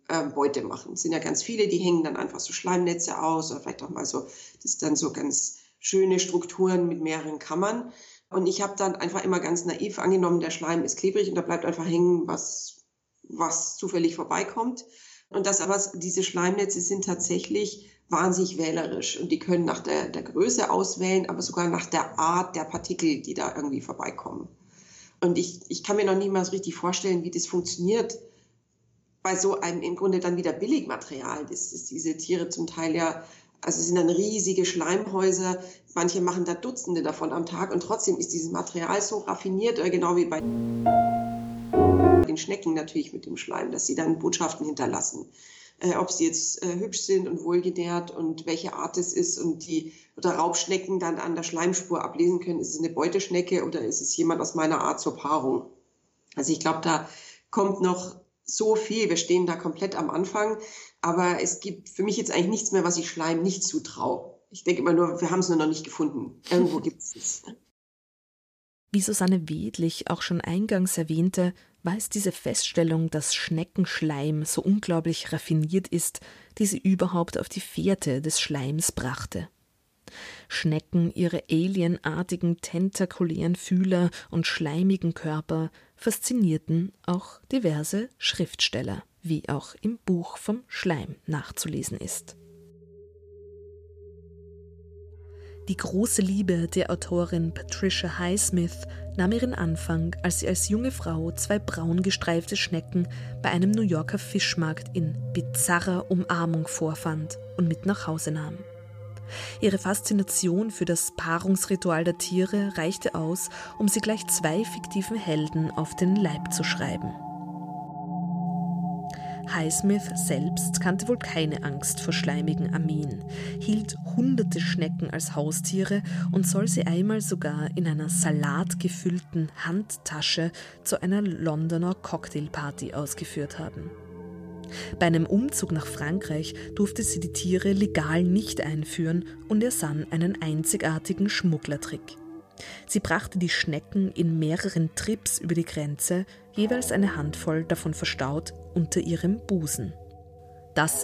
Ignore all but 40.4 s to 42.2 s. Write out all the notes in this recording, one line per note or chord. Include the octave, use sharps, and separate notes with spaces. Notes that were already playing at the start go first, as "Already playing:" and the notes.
Already playing: A#2 G#3
F5
F#2 F3 G#3 F#4
F#4
F4